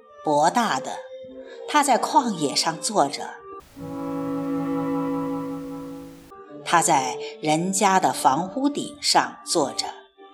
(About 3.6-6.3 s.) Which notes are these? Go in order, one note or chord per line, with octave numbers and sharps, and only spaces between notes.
E3 C#4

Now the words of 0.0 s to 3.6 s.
博大的。他在旷野上坐着，